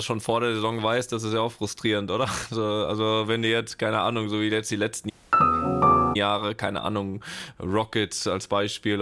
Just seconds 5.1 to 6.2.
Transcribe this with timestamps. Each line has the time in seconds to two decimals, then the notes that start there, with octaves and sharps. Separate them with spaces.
5.33 E6
5.40 E2 D#6
5.62 C#3 F#3
5.82 E2 D6